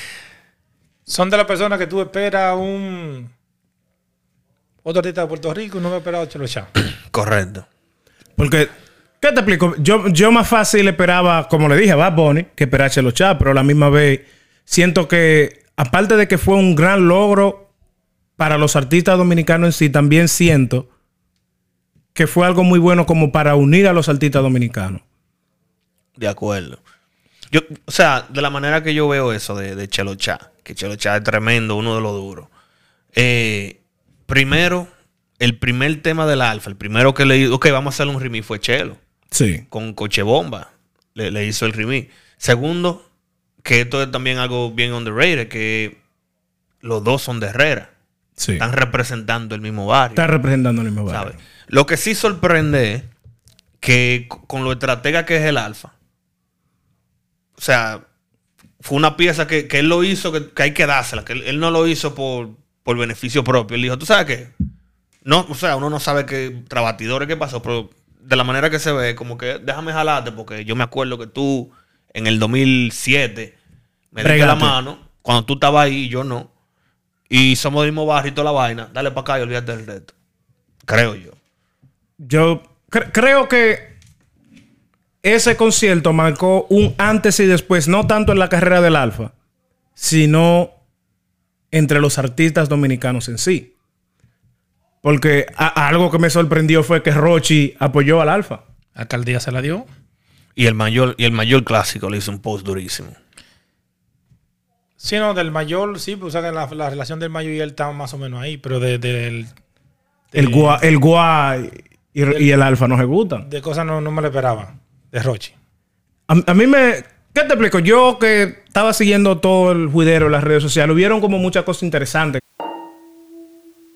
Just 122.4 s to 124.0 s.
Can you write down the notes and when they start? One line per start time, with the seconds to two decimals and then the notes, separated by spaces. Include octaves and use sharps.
122.60 E4 A#5